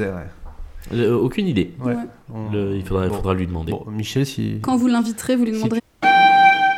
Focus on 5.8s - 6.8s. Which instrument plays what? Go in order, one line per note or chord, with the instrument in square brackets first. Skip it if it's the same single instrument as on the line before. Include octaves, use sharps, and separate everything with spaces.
[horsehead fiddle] G5